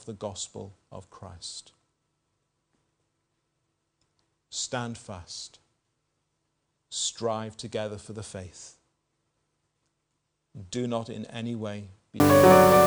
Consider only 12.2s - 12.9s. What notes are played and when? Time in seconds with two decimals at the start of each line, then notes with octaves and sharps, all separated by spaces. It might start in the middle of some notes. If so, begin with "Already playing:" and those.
Already playing: G2 D3 D5
12.30 C#5
12.43 F#3
12.51 D5
12.72 D5